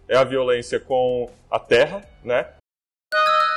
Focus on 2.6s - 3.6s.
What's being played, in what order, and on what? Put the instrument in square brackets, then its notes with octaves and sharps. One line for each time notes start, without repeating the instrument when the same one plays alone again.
[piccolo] D#5 [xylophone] F#6
[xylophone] E6 G#6
F6